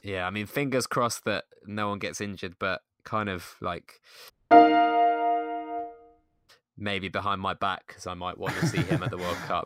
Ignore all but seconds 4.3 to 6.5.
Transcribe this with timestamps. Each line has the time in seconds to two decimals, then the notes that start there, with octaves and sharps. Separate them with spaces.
4.51 D#4 A#4 F5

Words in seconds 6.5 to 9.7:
maybe behind my back because I might want to see him at the World Cup.